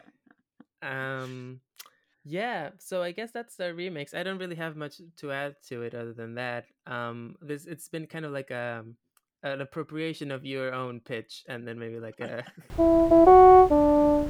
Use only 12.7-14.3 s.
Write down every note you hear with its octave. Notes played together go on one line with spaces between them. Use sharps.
E4
E4
F#4
D4